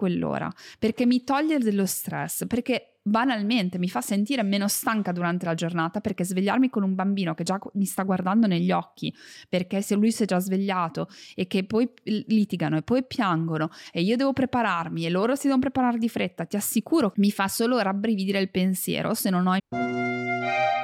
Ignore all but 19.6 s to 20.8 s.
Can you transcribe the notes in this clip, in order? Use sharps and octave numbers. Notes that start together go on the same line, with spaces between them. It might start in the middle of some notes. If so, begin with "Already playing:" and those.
B2 F5
D#5 G5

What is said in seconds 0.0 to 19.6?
quell'ora, perché mi toglie dello stress, perché banalmente mi fa sentire meno stanca durante la giornata perché svegliarmi con un bambino che già mi sta guardando negli occhi perché se lui si è già svegliato e che poi litigano e poi piangono e io devo prepararmi e loro si devono preparare di fretta, ti assicuro che mi fa solo rabbrividire il pensiero se non ho i